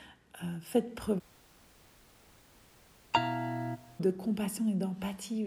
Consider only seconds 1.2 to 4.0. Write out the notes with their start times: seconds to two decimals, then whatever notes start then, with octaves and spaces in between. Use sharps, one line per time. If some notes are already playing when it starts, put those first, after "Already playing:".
3.15 B2 E4 F5 A#5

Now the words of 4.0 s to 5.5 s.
de compassion et d'empathie